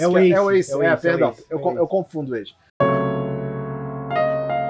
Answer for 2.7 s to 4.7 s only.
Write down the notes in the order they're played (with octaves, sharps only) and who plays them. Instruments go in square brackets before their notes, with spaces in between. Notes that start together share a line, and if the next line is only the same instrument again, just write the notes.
[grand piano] C#2 C3 F#3 A3 [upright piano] C#5
[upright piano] F5
D#5
F5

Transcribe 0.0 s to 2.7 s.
É o Que Ace, É o Ace, é o é, Ace, é o perdão. Ace, eu, é o co- Ace. eu confundo eles.